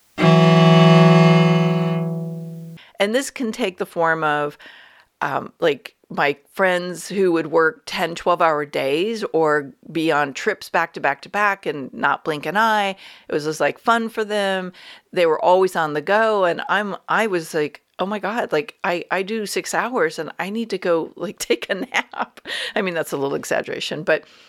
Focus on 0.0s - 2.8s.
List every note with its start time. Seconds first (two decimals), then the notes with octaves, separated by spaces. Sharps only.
0.18 E3 F#3